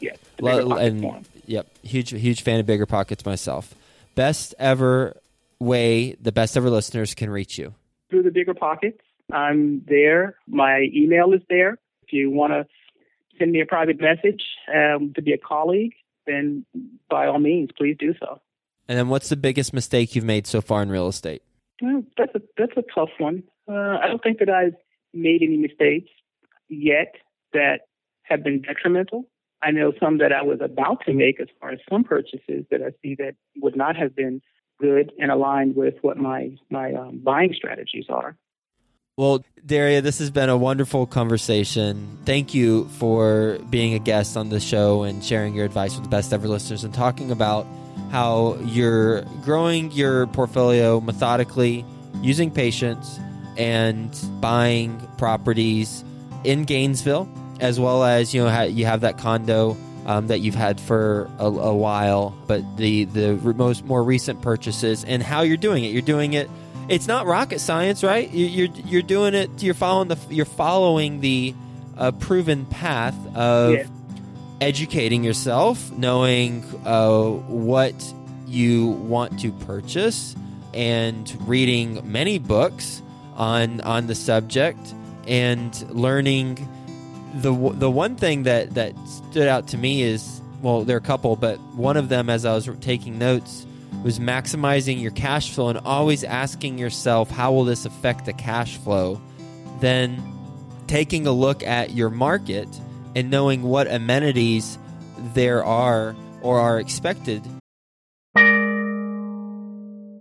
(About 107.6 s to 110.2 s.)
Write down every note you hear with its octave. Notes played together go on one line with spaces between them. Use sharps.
G#3 A#4 D5 A#5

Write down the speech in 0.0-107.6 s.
Yes. Bigger and, forum. Yep. Huge huge fan of Bigger Pockets myself. Best ever way the best ever listeners can reach you through the Bigger Pockets. I'm there. My email is there. If you want to send me a private message um, to be a colleague, then by all means, please do so. And then what's the biggest mistake you've made so far in real estate? Well, that's a that's a tough one. Uh, I don't think that I've made any mistakes yet that have been detrimental. I know some that I was about to make as far as some purchases that I see that would not have been good and aligned with what my my um, buying strategies are. Well, Daria, this has been a wonderful conversation. Thank you for being a guest on the show and sharing your advice with the best ever listeners and talking about how you're growing your portfolio methodically, using patience, and buying properties in Gainesville, as well as you know you have that condo um, that you've had for a, a, while, but the the most more recent purchases and how you're doing it. You're doing it. It's not rocket science, right? You're you're doing it. You're following the you're following the uh, proven path of yeah. Educating yourself, knowing uh, what you want to purchase, and reading many books on on the subject and learning the the one thing that that stood out to me is well, there are a couple, but one of them, as I was taking notes, was maximizing your cash flow and always asking yourself, how will this affect the cash flow? Then taking a look at your market and knowing what amenities there are or are expected